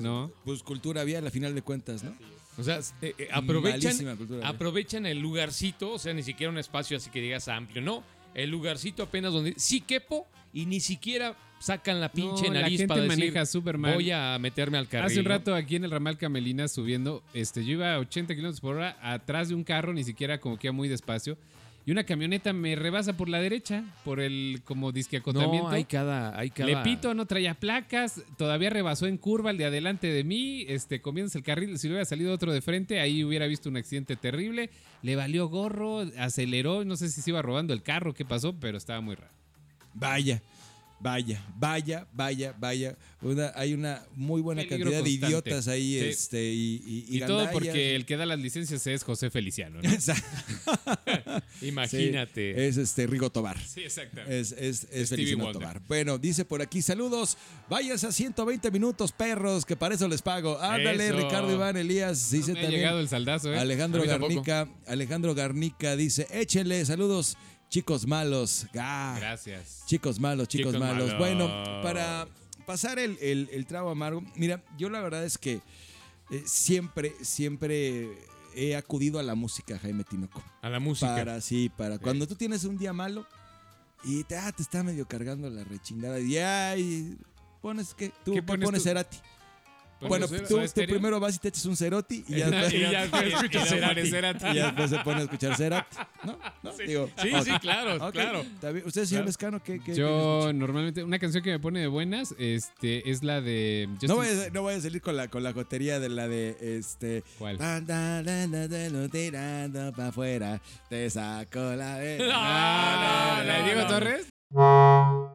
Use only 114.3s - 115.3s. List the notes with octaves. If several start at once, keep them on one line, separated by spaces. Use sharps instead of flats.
C#3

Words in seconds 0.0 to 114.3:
¿no? Pues cultura vial, a final de cuentas, ¿no? O sea, eh, eh, aprovechan, aprovechan el lugarcito, o sea, ni siquiera un espacio así que digas amplio, no. El lugarcito apenas donde sí quepo y ni siquiera sacan la pinche No, la nariz gente para decir, maneja súper mal. voy a meterme al carril. Hace un rato aquí en el ramal Camelina subiendo, este, yo iba a 80 kilómetros por hora atrás de un carro, ni siquiera como que iba muy despacio. Y una camioneta me rebasa por la derecha, por el como disque acotamiento. No, hay cada, hay cada. Le pito, no traía placas, todavía rebasó en curva el de adelante de mí, este, comiéndose el carril, si le hubiera salido otro de frente, ahí hubiera visto un accidente terrible, le valió gorro, aceleró, no sé si se iba robando el carro, qué pasó, pero estaba muy raro. Vaya, vaya, vaya, vaya, vaya. Una- hay una muy buena Peligro cantidad de idiotas ahí, Sí. este, y, y, Y, todo porque el que da las licencias es José Feliciano, ¿no? Imagínate. Sí, es este Rigo Tobar. sí, exactamente. Es, es, es Feliciano Wonder. Tobar. Bueno, dice por aquí, saludos. Váyanse a 120 minutos, perros, que para eso les pago. Ándale, Eso. Ricardo Iván Elías. No Dice me ha también. llegado el saldazo, ¿eh? Alejandro. Garnica. Alejandro Garnica dice, échenle, saludos, chicos malos. Ah, Gracias. Chicos malos, chicos, Chicos malos. malos. Bueno, para pasar el, el, el trago amargo, mira, yo la verdad es que eh, siempre, siempre he acudido a la música, Jaime Tinoco. A la música. Para, sí, para. Cuando tú tienes un día malo y te, ah, te está medio cargando la rechingada y ya, y pones, ¿qué? Tú ¿Qué ¿qué pones pones tú? Cerati. ¿Pones Bueno, tú, tú primero vas y te echas un Cerati y ya, después, Y ya escuchas Cerati. y ya después se pone a escuchar Cerati. ¿No? ¿No? Digo, Sí, ok. sí, claro, Ok, claro. ¿Usted, señor. Lescano, qué, qué- qué Yo escucha? normalmente, una canción que me pone de buenas, este, es la de. Justin- No voy, a, no voy a salir con la, con la jotería de la de este. ¿Cuál? Tirando para afuera. Te saco la vez. Ah, no, ¿La de no, Diego no. Torres?